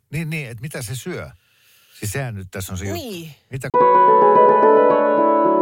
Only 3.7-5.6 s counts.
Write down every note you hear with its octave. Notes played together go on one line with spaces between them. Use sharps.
B4
F#3 C#5
B4
A3 A4
G#4
G#3 B4
A4
D4 A4
B4
A3 C#5
E4
F#3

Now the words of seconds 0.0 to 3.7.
Niin, niin, että mitä se syö? Siis sehän nyt tässä on se juttu. Niin. Mitä